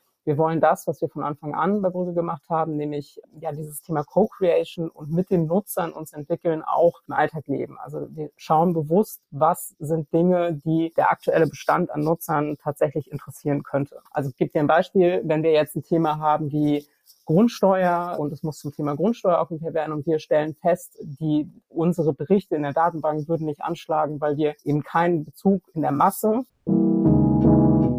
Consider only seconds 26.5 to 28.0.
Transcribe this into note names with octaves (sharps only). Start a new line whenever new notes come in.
E3 G3 A#3 E4
D#2 C#3 E3 G#3 D#4
D#2 C#3 E3 G#3 D#4
B2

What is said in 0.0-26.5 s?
wir wollen das, was wir von Anfang an bei Brügge gemacht haben, nämlich ja dieses Thema Co-Creation und mit den Nutzern uns entwickeln, auch im Alltag leben. Also wir schauen bewusst, was sind Dinge, die der aktuelle Bestand an Nutzern tatsächlich interessieren könnte. Also ich gebe dir ein Beispiel, wenn wir jetzt ein Thema haben wie Grundsteuer und es muss zum Thema Grundsteuer aufgeklärt werden und wir stellen fest, die unsere Berichte in der Datenbank würden nicht anschlagen, weil wir eben keinen Bezug in der Masse